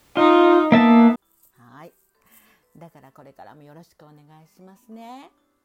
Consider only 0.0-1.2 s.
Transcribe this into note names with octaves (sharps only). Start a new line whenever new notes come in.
D#4 F4
A#3 B3 E5 A5